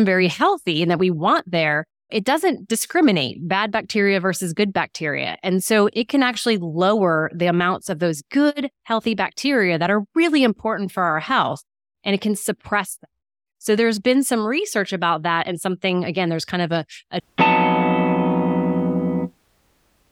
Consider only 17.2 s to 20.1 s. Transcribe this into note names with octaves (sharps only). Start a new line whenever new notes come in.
F2 F#3 B3 D#4 A5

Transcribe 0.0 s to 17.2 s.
very healthy and that we want there, it doesn't discriminate bad bacteria versus good bacteria. And so it can actually lower the amounts of those good, healthy bacteria that are really important for our health and it can suppress them. So there's been some research about that and something, again, there's kind of a, a